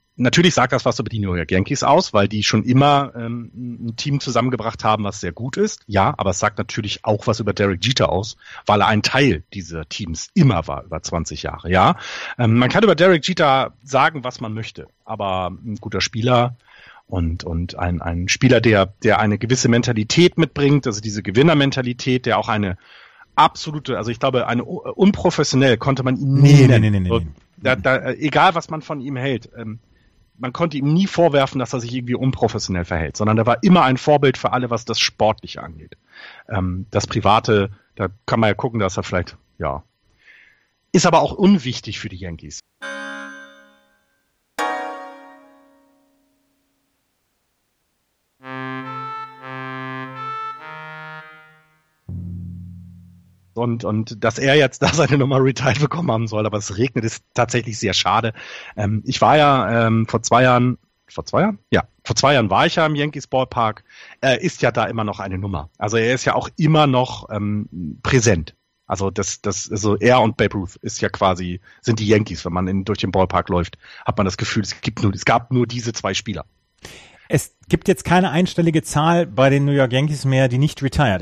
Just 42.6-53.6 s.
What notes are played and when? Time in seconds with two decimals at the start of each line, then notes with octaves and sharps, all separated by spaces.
42.82 G#3 C#4 G6
44.59 B3 C#4 D#4 A#4
48.42 C3
48.83 A4
49.40 C3
50.14 A4
50.58 D#3
52.08 F#2 C3 F3 A#3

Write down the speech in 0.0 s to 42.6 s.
natürlich sagt das was über die New York Yankees aus, weil die schon immer ähm, ein Team zusammengebracht haben, was sehr gut ist. Ja, aber es sagt natürlich auch was über Derek Jeter aus, weil er ein Teil dieser Teams immer war über 20 Jahre. Ja, ähm, man kann über Derek Jeter sagen, was man möchte, aber ein guter Spieler und, und ein, ein Spieler, der, der eine gewisse Mentalität mitbringt, also diese Gewinnermentalität, der auch eine absolute, also ich glaube, eine unprofessionell konnte man ihn nie nee. Nee, nee, nee, nee. Da, da, egal, was man von ihm hält, ähm, man konnte ihm nie vorwerfen, dass er sich irgendwie unprofessionell verhält, sondern er war immer ein Vorbild für alle, was das Sportliche angeht. Ähm, das Private, da kann man ja gucken, dass er vielleicht, ja, ist aber auch unwichtig für die Yankees.